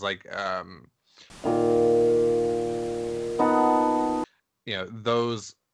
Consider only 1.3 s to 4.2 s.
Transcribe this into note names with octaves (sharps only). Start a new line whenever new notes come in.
A#2 D#3 F5
B3 D#4 F#5 A5